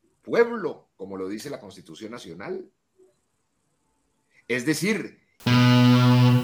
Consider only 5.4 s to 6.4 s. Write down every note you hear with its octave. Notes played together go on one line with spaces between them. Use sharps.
B2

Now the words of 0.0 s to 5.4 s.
pueblo, como lo dice la Constitución Nacional. Es decir,